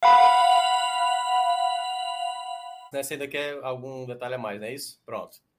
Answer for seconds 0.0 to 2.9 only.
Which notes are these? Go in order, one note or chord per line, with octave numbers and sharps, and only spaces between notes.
F5 F#5 B5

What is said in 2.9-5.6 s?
né? Você ainda quer algum detalhe a mais, não é isso? Pronto.